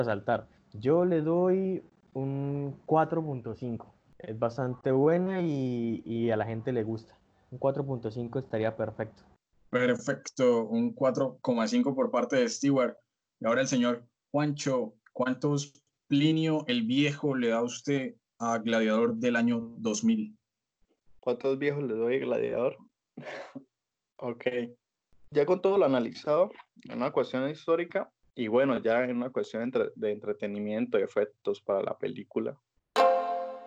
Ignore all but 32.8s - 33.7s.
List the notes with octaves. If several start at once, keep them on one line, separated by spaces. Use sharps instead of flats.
A3 C4 F5